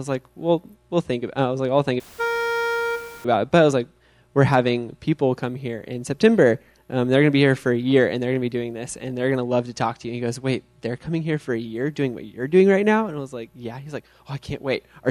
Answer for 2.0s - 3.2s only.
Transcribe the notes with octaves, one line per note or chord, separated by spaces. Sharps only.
A#4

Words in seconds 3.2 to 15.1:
about it." But I was like, "We're having people come here in September." Um, they're going to be here for a year and they're going to be doing this and they're going to love to talk to you. And he goes, Wait, they're coming here for a year doing what you're doing right now? And I was like, Yeah. He's like, Oh, I can't wait. Are